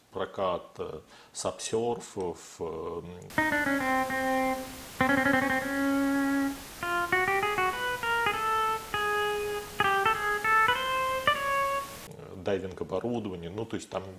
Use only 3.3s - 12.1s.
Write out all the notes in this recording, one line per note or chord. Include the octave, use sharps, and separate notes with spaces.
D#4
D4
C#4
C4
C4
C4
C#4
C4
C#4
C4
C#4
C4
C#4
F4
F#4
G4
G#4
F#4
B4
A#4
G#4
A4
G#4
G#4
G4
A4
G#4
A4
B4
C5
D5
C#5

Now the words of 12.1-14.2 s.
дайвинг оборудования, ну то есть там